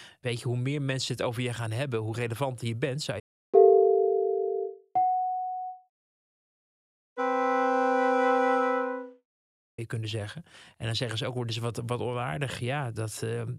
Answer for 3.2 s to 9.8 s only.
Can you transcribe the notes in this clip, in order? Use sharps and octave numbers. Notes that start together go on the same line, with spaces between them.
G4 A4 A#4 F5
F#5
C4 B4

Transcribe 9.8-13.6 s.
je kunnen zeggen. En dan zeggen ze ook, worden ze wat, wat onaardig. Ja, dat,